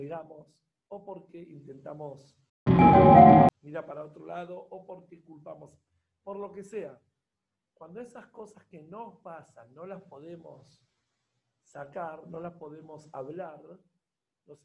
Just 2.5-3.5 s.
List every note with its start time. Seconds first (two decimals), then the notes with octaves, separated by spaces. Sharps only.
2.67 C2 F2 F#4
2.79 F#1 D#2 A2 A#4 G#5
2.93 F#4 C#5 G5
3.15 F5 F#5
3.28 E2 A2 D#3 D#4